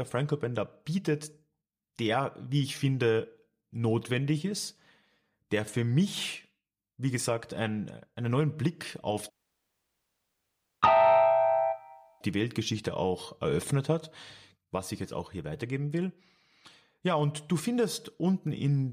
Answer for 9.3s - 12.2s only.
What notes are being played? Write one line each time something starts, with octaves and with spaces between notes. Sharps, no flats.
E5 G5 A5 A#5 D#6